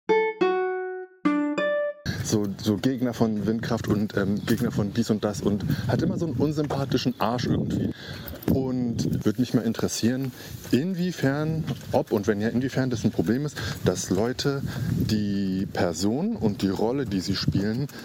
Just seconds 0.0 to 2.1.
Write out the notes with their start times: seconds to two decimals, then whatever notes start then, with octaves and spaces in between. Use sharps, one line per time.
0.09 A4
0.41 F#4
1.25 D4
1.58 D5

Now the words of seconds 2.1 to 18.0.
so, so Gegner von Windkraft und ähm, Gegner von dies und das und hat immer so einen unsympathischen Arsch irgendwie. Und würde mich mal interessieren, inwiefern, ob und wenn ja, inwiefern das ein Problem ist, dass Leute die Person und die Rolle, die sie spielen,